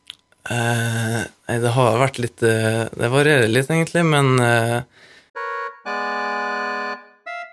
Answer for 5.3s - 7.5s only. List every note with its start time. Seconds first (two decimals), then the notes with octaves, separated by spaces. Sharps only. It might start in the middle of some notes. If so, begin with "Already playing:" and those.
5.36 A#4 B4 C#5
5.86 G#3 B3 D5 G#5 D6 F#6
7.26 E5 F5 E6